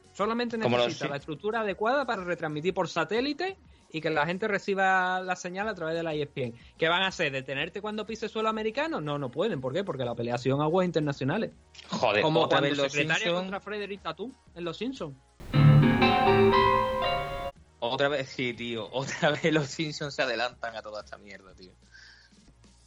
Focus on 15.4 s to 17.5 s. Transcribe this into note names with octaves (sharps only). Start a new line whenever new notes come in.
D2 A2 D3 D#3 C4
A#3 F#4 G#4
C5 C#5 F#5 G5 A5 C6
A2 G4 A#5
C5 B5 C6
C#5 D#5 F5